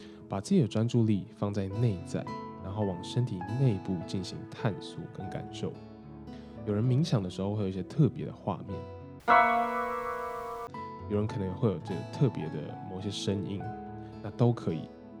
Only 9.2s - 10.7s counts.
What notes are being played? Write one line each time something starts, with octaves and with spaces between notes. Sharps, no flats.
A#3 B4 E5 C#6